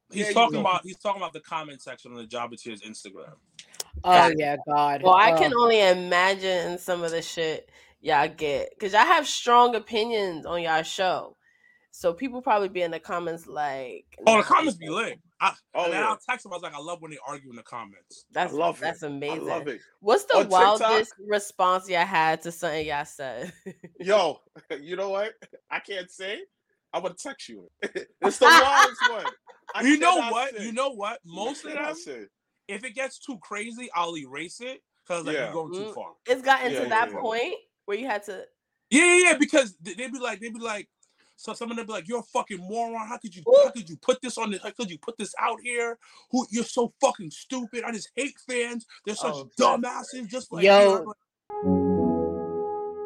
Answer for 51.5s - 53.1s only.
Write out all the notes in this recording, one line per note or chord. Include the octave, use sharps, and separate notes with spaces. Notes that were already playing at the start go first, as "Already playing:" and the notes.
Already playing: G#4
F#2 F#3
E2 E3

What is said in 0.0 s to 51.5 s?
He's There talking about he's talking about the comment section on the Jobber Tears Instagram. oh yeah, God. Well, I Oh. can only imagine some of the shit y'all get because y'all have strong opinions on y'all show. So people probably be in the comments like, Oh, the comments be lit. I, Oh, and then yeah. I'll text him. I was like, I love when they argue in the comments. That's I love that's it. amazing. I love it. What's the On TikTok- wildest response y'all had to something y'all said? Yo, you know what? I can't say. I'm gonna text you. it's the wildest one. I you know what? say. You know what? Most of Cannot them, say. if it gets too crazy, I'll erase it because like Yeah. you're going too Mm. far. it's gotten Yeah, to yeah, that yeah. point where you had to. Yeah, yeah, yeah. Because they- they'd be like, they'd be like, so some of them be like, "You're a fucking moron. How could you? How could you put this on? The, how could you put this out here? Who? You're so fucking stupid. I just hate fans. They're such Oh, dumbasses. Just like Yo, you." I'm